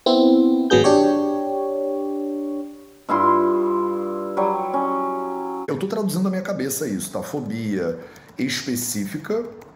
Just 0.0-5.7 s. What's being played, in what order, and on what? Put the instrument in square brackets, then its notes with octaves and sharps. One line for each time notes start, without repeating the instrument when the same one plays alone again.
[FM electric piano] B3 C4 E4
G#1 B2 F#3 B3 G#4 G6
D4 G4 C#5
[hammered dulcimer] G2 E4 F4 C6
F#3 G3
C#4